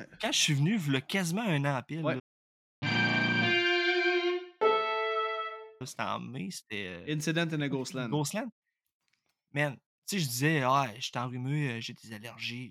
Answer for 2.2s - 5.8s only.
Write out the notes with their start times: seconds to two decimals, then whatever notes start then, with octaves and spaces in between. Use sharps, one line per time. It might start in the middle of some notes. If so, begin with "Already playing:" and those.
2.83 A#2 D3 G6 D7
3.41 F4
4.61 A4 E5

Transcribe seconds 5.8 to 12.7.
c'était en mai, c'était. euh, Incident in a Ghostland. Ghostland. Man, tu sais, je disais, ah, je suis enrhumé, euh, j'ai des allergies.